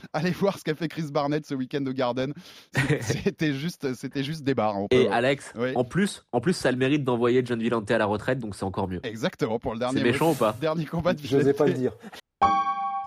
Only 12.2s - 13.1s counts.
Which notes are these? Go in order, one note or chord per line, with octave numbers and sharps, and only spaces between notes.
G5 C#6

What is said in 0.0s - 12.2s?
allez voir ce qu'a fait Chris Barnett ce week-end au Garden. C'est- C'était juste, c'était juste des barres. peut- Et Alex, Oui. en plus, en plus, ça a le mérite d'envoyer John Villante à la retraite, donc c'est encore mieux. Exactement pour le dernier. C'est méchant ou pas Dernier combat de Je n'osais pas le dire.